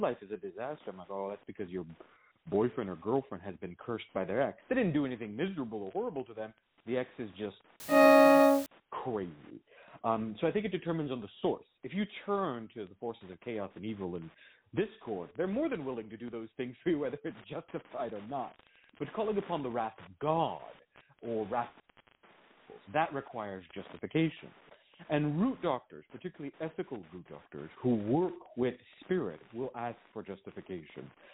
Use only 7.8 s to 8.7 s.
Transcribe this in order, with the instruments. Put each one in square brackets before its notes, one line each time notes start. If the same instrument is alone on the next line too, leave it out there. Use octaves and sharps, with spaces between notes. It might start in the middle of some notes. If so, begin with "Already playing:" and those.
[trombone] C#4 [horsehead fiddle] D#5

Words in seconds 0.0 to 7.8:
life is a disaster. I'm like, oh, that's because your boyfriend or girlfriend has been cursed by their ex. They didn't do anything miserable or horrible to them. The ex is just